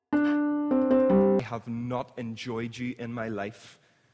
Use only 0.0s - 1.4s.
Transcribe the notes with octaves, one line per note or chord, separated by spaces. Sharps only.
D4
C4
C4
G3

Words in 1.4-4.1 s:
have not enjoyed you in my life,